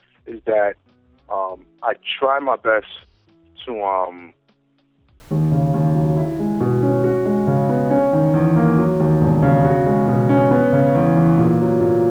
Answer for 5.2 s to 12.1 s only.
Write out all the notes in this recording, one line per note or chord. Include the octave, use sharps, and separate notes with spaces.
D#2
C#3
D#2
F#3
E4
G#3
B2
C#4
F#4
G#3
C#3
B3
C#4
D#3
E2
A#3
F#3
D#2
E1
C#3
F#4
G#3
B2
C#4
B3
C#3
E2
E3
A#2
F#3
A#2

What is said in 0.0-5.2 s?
is that um, I try my best to um